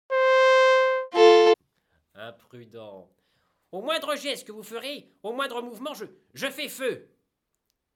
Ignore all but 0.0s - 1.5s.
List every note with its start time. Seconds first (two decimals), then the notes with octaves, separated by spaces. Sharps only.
0.12 C5
1.15 F4 A4